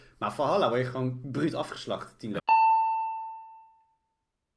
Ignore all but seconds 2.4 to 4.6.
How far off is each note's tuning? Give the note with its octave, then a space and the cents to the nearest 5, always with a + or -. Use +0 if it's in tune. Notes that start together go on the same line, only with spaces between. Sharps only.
A5 +25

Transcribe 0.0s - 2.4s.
Maar Valhalla word je gewoon bruut afgeslacht, 10 Ja.